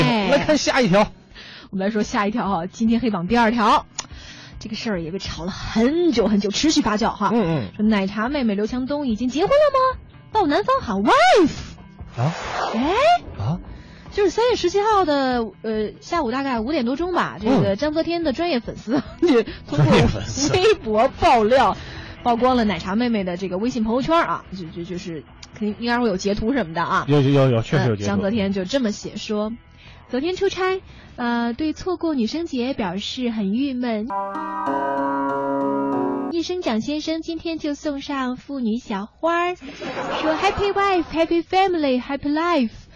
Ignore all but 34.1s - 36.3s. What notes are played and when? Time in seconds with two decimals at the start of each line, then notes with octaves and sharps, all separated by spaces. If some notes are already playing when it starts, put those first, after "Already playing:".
Already playing: G3 G4
34.35 D#4
34.66 C#3
34.97 C#4
35.29 C#3
35.61 G#3
35.92 B2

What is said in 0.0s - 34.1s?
哎来看下一条。我们来说下一条哈，今天黑榜第二条，这个事儿也被炒了很久很久，持续发酵哈。嗯嗯说奶茶妹妹刘强东已经结婚了吗？到南方喊 wife。啊哎，啊！就是三月十七号的呃下午大概五点多钟吧，这个章泽天的专业粉丝 就通过微博爆料，曝光了奶茶妹妹的这个微信朋友圈啊，就就就是肯定应该会有截图什么的啊。有有有有，确实有。章泽天就这么写说，昨天出差，呃，对错过女生节表示很郁闷。